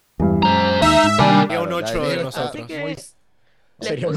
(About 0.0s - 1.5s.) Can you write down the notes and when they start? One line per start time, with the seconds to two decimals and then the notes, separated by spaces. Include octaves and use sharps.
0.20 E2 G2 E3
0.43 F#2 G#3 C5 A#5
0.82 D#2 D#3 D#4 E5
1.04 G#2
1.19 C3 D#3 G3 A#3 D4 A#4 G#5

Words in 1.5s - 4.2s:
Claro, un la 8 de de nosotros. Muy- Sería un